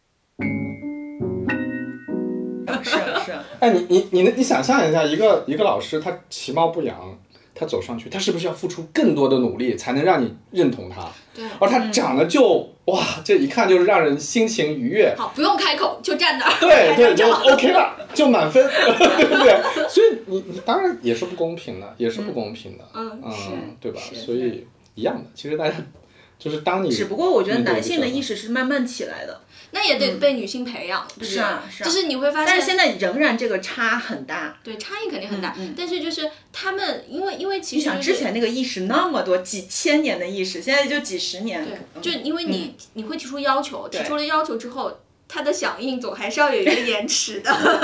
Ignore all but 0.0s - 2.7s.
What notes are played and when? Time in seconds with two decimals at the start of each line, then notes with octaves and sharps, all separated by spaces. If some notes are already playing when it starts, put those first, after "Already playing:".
0.39 G#1 D2 G#3 C#4 C7 C#7
0.82 D4
1.20 A#1 F#2
1.46 B2 C4 D#4 F#6 A#6 E7
2.08 F#3 G#3 B3 D#4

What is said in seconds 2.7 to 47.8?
是是是， 哎，你你你你想象一下，一个一个老师他其貌不扬，他走上去，他是不是要付出更多的努力才能让你认同他？对。而他长得就哇，这一看就是让人心情愉悦，好，不用开口，就站那儿。对对，就就 OK 了， 就满分，对不对？所以你你当然也是不公平的，也是不公平的，嗯是对吧？所以一样的，其实大家就是当你只不过我觉得男性的意识是慢慢起来的，那也得被女性培养，对不对？是啊是啊就是你会发现，但是现在仍然这个差很大。对差异肯定很大，但是就是他们，因为因为其你想实就是之前那个意识那么多，几千年的意识，现在就几十年。对，嗯就因为你、你会提出要求，提出了要求之后，它的响应总还是要有一个延迟的，